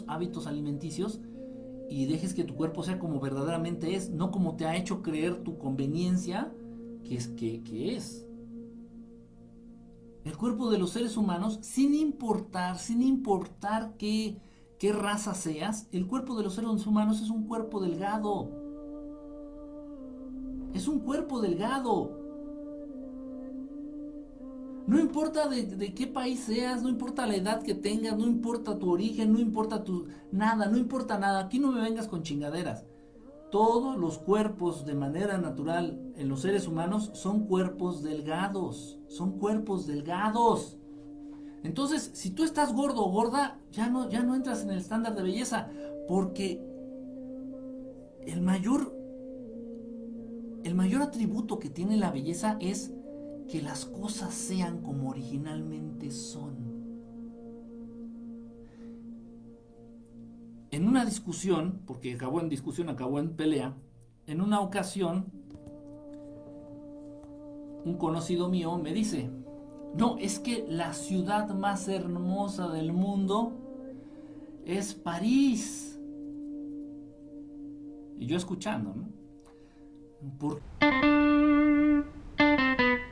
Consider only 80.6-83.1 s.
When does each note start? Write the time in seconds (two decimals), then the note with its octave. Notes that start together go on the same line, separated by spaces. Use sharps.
80.82 D4
80.92 C4
81.03 D4
82.40 D4
82.58 C4
82.79 B3